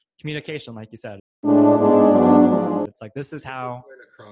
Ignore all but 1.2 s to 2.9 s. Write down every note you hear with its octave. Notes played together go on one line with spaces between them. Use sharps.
A2 G#3 D4
G#2 G#3 B3 D4
G#2 F#3 B3 D4
G#2 F3 G#3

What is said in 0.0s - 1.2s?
communication like you said.